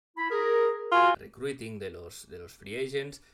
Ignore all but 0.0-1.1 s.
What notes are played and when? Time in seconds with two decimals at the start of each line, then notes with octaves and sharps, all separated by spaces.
0.17 E4 B5
0.30 G#4 A#4
0.92 F4 F#4 G#5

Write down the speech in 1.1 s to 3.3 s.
recruiting de los, de los free agents,